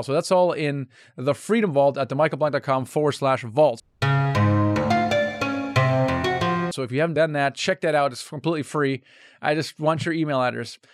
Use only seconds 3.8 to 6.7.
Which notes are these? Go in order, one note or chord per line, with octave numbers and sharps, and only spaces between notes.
C#3
G#2
D2
F4
D5
C#4
C3
F2
F#4
F3